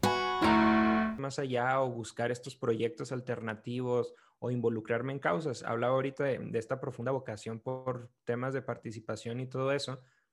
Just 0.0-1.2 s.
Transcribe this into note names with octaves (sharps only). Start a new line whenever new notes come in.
F#4 B4 G#5
F1 D2 A3 E4 A#5